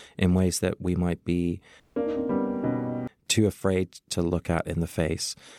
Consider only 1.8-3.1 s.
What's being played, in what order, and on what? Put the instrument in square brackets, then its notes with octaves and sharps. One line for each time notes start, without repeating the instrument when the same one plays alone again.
[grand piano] A#3 [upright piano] D4
[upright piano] D#4
C4 D4
[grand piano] G3 [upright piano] B3 C#4
[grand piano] B2 [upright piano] C#4 D#4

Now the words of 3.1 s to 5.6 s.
too afraid to look at in the face.